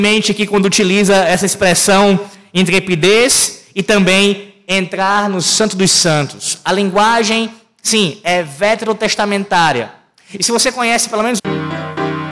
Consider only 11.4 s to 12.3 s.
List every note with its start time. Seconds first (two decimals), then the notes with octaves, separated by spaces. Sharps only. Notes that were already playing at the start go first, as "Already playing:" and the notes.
11.45 F#2 D#3 G3
11.71 C4 E4
11.97 F#2 D#3 E4 G4